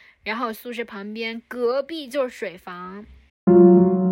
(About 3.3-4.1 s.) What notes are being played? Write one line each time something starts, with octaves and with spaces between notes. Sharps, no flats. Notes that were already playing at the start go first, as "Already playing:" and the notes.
F#3 F4
F#3